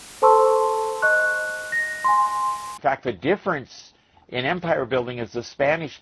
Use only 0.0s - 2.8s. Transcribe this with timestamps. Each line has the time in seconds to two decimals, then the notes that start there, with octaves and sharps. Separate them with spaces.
0.22 A4 C5 A5 C6 C#6 E6
1.02 D#5 C#6 F#6
1.72 A#6
2.04 G#5 C6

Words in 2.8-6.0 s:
fact, the difference in empire building is the Spanish